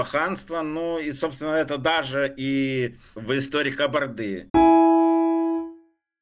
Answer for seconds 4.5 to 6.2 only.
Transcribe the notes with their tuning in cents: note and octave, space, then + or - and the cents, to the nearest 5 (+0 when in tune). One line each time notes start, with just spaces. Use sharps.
E4 +0 G#5 +0